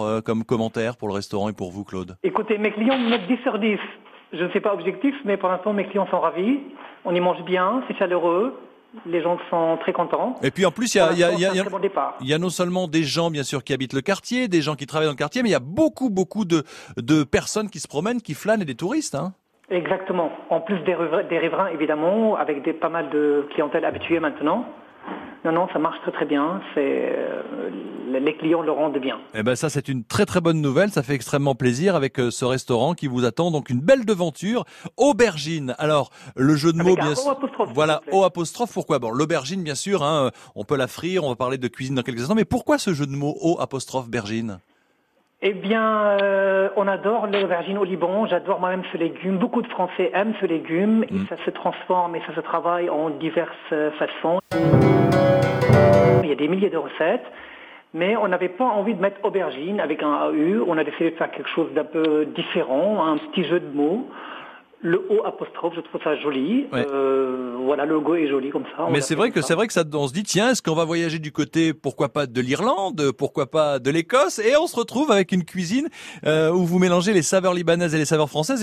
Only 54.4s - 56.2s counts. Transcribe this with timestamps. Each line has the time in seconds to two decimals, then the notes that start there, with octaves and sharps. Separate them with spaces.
54.51 E3 F#3
54.63 D3
54.73 C3
54.81 G2 B2 F#3
55.12 F#3
55.42 E3
55.61 E3
55.69 C3
55.73 G2 B2 D3
55.93 E3
56.03 B2 D3